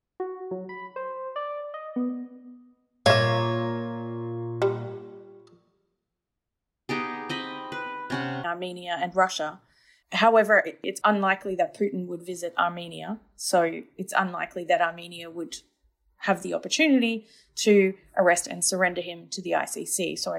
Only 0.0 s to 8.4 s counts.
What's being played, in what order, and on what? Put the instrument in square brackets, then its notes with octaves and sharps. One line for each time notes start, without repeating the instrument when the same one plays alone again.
[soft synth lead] F#4
F#3
B5
C5
D5
D#5
B3
[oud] A#2 [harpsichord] C#5 [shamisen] E5 F5
[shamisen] G3
[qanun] B3 D#4 G4 G#4
C4 D#5 B5
B4
C3 C#4 F#5